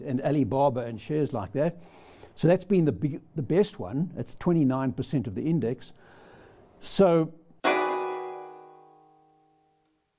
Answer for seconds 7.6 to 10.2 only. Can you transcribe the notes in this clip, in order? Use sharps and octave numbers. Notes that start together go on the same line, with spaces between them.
D#3 F#4 G#4 B4 D5